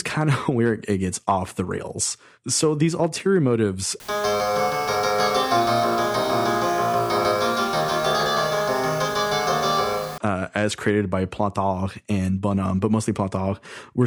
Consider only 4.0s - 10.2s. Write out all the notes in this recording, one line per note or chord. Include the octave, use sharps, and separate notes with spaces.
G#3
G#2 C5
G#2
D3
D3
G#2 A#4
G#2 A#4
D3 G#4
C4 G4
A#2 F4
A#2 D#4
A#1
G#3
C2 D#4
A#2
G#3
F3
A#1
A#1
G#2 D#4
G#2 D#4
A#3 F4
G3 F4
D#2 D#4
D#3 F4
D2 G4
G#4
D2
D5
D#3
G#3
C3
D#3
G#3 C5
G#3 D5
D3 D5
D#2 C5
G3 D5
G#2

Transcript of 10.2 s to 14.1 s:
uh, as created by Plantard and Bonhomme, but mostly Plantard, were